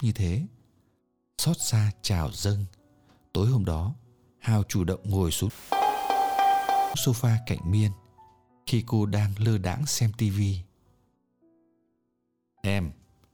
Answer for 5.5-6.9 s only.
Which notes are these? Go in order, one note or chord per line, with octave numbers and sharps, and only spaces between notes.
G4
G#4
G4
G4
G4